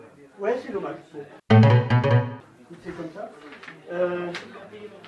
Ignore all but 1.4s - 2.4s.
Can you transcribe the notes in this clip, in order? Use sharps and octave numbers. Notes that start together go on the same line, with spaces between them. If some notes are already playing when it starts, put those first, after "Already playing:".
A2 A3
C#3
B2
B2
C#3
B2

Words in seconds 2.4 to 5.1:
C'est comme ça. Euh,